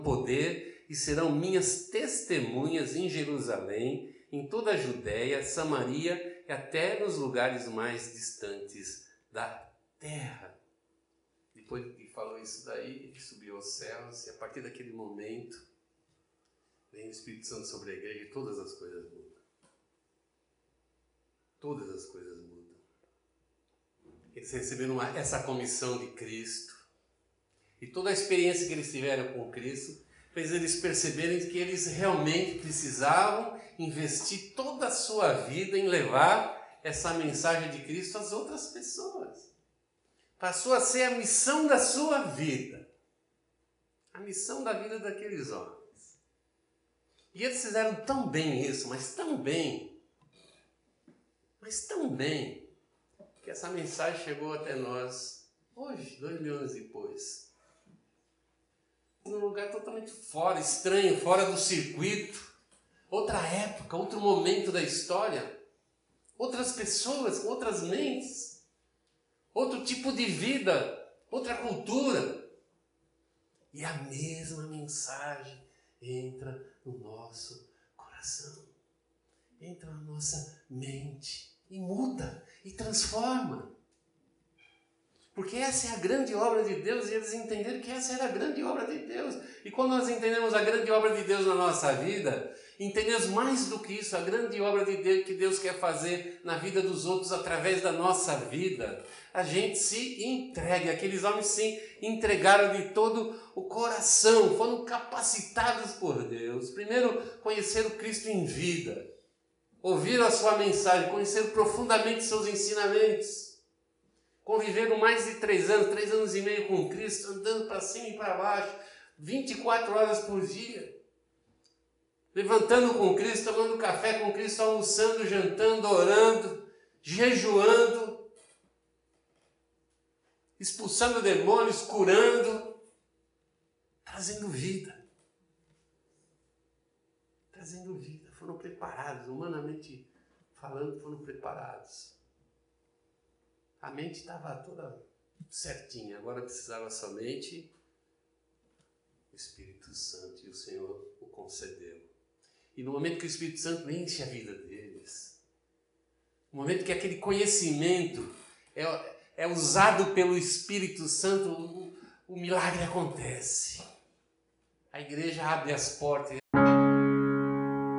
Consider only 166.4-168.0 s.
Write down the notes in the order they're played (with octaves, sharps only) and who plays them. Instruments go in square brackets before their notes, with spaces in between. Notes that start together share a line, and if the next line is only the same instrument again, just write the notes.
[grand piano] C#3 G#3 C#4